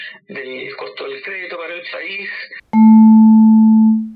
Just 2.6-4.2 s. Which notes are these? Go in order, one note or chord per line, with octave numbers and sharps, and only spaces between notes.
A3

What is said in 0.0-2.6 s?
del, costo del crédito para el país,